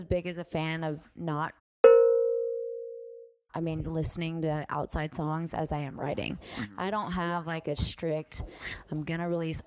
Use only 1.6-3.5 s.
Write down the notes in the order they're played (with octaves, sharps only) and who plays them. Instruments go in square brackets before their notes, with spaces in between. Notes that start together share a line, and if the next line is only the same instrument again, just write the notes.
[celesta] A#4 C5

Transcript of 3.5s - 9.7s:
I mean, listening to outside songs as I am writing. I don't have like a strict. I'm gonna release